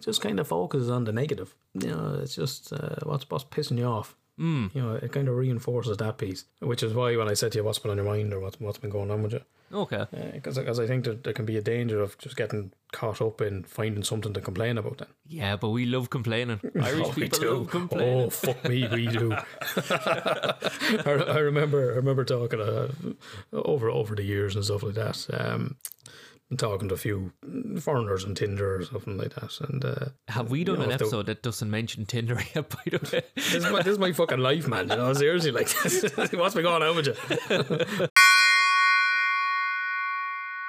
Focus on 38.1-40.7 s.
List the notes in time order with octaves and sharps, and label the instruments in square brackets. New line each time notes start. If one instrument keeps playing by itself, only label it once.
[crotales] C#6 F#6 A#6 C7 D7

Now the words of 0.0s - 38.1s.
just kind of focuses on the negative. You know, it's just uh, what's what's pissing you off. Mm. You know, it kind of reinforces that piece, which is why when I said to you what's been on your mind or what's what's been going on with you, Okay. because because I think that there can be a danger of just getting caught up in finding something to complain about. Then Yeah, but we love complaining. Irish Oh, people do. love complaining. Oh fuck me, we do. I, I remember, I remember talking uh, over over the years and stuff like that. Um, talking to a few foreigners on Tinder or something like that, and uh, Have we done you know, an they- episode that doesn't mention Tinder yet, by the way? this is, my, this is my fucking life, man. You know, seriously, like, what's been going on with you?